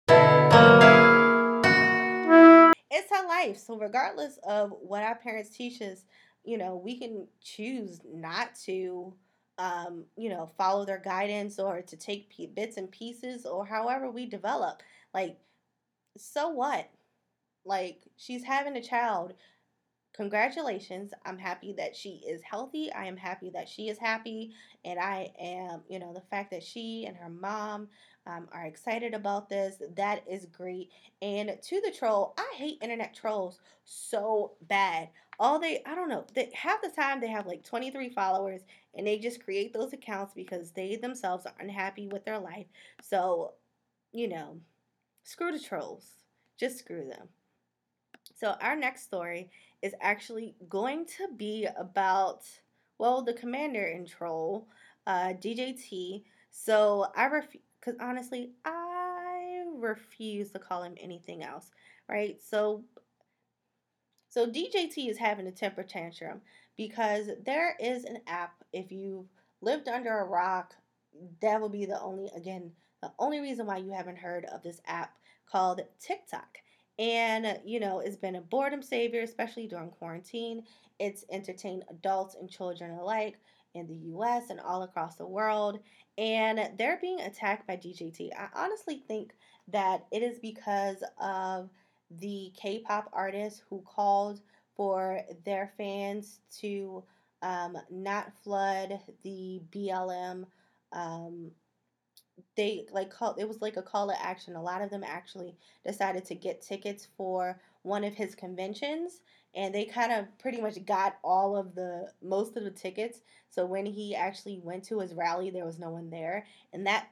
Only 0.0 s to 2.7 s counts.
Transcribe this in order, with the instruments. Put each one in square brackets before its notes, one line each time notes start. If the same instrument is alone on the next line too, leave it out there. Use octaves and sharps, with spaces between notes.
[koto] B2 D3 E4
F#3 A#3
E4 G#4 F5
F#4
[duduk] E4